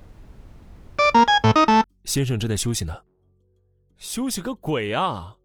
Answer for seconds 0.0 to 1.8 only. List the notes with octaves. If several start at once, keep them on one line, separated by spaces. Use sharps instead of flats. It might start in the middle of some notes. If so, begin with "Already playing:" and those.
D5
A#3
G#5
A2
D#4
A3